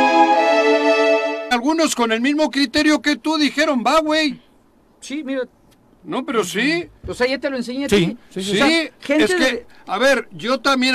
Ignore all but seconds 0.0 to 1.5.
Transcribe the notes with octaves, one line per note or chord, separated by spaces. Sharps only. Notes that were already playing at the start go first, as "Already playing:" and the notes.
Already playing: C4 E4 G#4 G#5
D4 A4 E5
E5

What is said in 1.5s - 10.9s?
algunos con el mismo criterio que tú dijeron, va, güey. Sí, mira. No, pero sí. O sea, ya te lo enseñé. Sí, sí, sí. es que, a ver, yo también